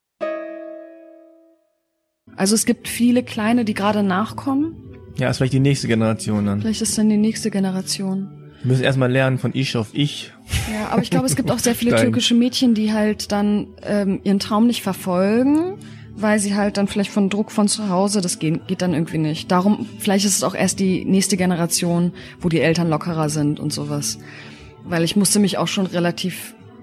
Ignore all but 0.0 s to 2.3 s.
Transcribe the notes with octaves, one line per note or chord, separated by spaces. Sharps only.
E4 C#5 D#5